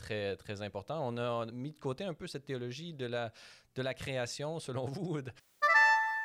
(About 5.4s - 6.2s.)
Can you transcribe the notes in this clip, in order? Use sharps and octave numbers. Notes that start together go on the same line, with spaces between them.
D5
E5
A5